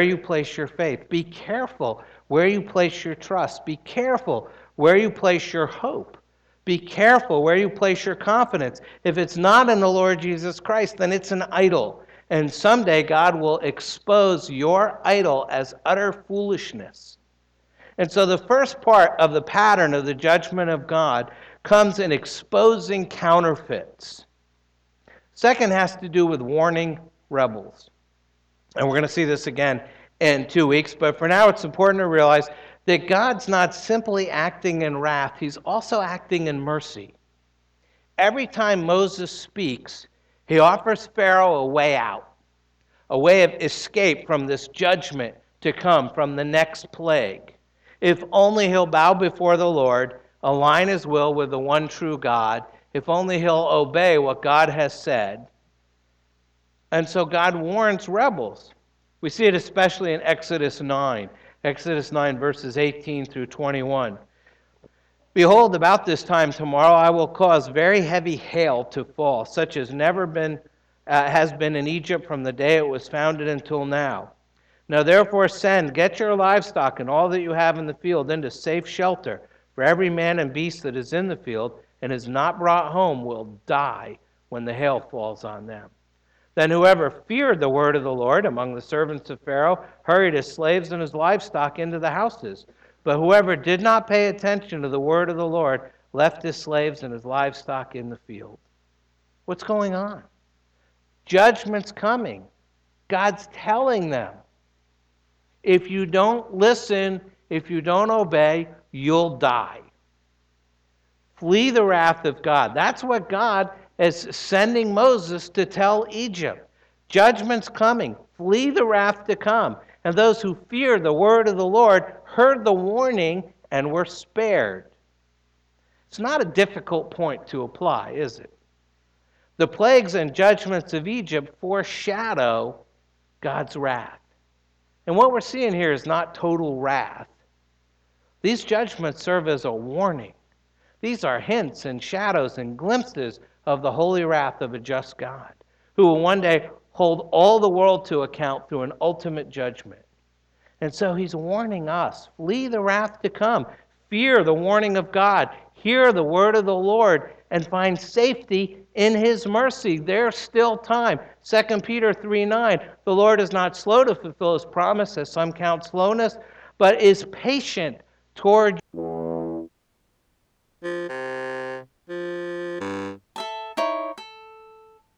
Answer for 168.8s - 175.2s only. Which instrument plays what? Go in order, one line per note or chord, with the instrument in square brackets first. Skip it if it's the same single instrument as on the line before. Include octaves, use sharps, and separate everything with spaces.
[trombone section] E2
[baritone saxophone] F3
C3
F3
G2
[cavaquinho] A4 E5 A5
D#4 E4 C#5
A4